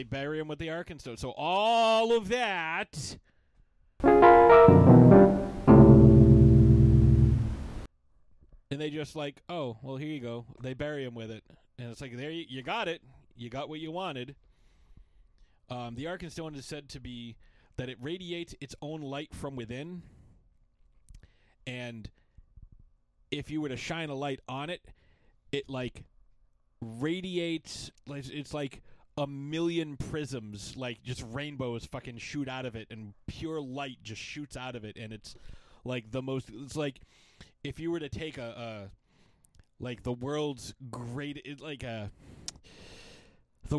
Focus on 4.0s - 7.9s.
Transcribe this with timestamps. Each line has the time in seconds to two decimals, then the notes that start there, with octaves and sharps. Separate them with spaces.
4.04 C#4 F4 G#4
4.22 F4 A#4 G#5 B5
4.49 A#4 E5 D6 E6
4.68 F#2 B2 D3 F3
4.87 B2 D#3 E3 F#3 C4
5.11 G3 C#4 D4 F4
5.68 C#2 A2 C3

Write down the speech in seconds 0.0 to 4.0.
bury him with the Arkenstone. So all of that,